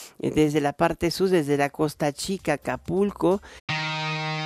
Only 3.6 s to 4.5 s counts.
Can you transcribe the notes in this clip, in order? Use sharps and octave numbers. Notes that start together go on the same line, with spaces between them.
D#3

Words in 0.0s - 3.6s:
eh, desde la parte sur, desde la costa chica, Acapulco,